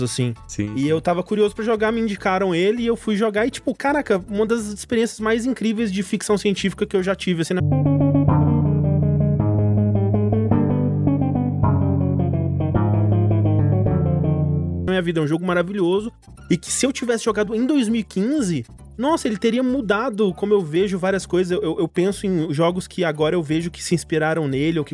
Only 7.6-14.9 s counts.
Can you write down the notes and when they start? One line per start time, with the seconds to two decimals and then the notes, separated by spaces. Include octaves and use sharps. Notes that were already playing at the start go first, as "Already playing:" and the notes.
Already playing: G2 D3
7.72 C4
7.86 C#4
8.00 C#4
8.14 C#4
8.28 F2 D3 C4
8.41 A3
8.47 A#3
8.65 G#3
8.84 G3
9.02 G#3
9.20 G#3
9.39 G#2 G#3
9.58 G#3
9.77 G#3
9.95 G3
10.14 G#3
10.32 A3
10.51 G2 D3 A#3
10.70 B3
11.07 C#4
11.21 C4
11.35 B3
11.63 F#2 C#3 G#3
11.81 G3
12.00 F#3
12.19 F3
12.33 E3
12.60 D#3
12.74 G#2 F3
12.93 E3
13.12 F3
13.31 E3
13.45 D#3
13.59 D3
13.72 F#3
13.86 F2 D3 F#3
14.06 F3
14.24 D#3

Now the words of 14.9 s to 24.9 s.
minha vida. É um jogo maravilhoso. E que se eu tivesse jogado em 2015, nossa, ele teria mudado como eu vejo várias coisas. Eu, eu penso em jogos que agora eu vejo que se inspiraram nele ou que